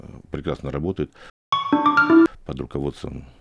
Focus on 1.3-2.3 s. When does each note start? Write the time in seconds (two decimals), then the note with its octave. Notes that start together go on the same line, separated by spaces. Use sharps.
1.52 C#6
1.73 D4
1.86 D6
1.97 F6
2.10 E4